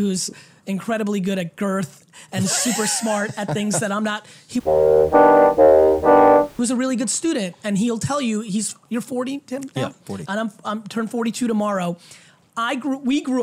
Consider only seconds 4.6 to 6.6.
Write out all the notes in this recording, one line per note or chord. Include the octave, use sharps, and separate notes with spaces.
D#2
D#3 G3 B3 D4
D#2
D#3 G3 B3 D4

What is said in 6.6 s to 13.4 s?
was a really good student. And he'll tell you, he's you're 40, Tim? Yeah, 40. And I'm I'm turned 42 tomorrow. I grew, we grew